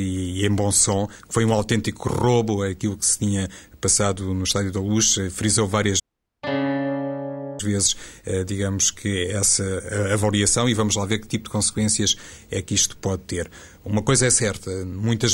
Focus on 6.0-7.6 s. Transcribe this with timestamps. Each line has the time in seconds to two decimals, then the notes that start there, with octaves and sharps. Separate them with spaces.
6.43 C#3 D4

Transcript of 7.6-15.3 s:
vezes, eh, digamos, que essa avaliação e vamos lá ver que tipo de consequências é que isto pode ter. Uma coisa é certa, muitas